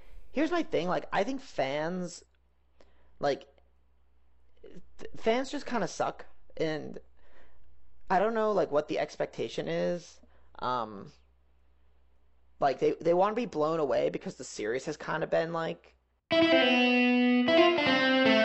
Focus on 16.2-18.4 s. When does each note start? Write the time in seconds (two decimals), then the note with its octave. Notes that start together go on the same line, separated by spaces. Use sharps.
16.32 E4
16.42 E4
16.52 C4
16.62 B3
17.48 E4
17.57 F4
17.78 D4
17.87 C4
18.26 A3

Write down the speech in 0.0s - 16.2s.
here's my thing. Like, I think fans, like, th- fans just kind of suck, and I don't know like what the expectation is. Um, like they they want to be blown away because the series has kind of been like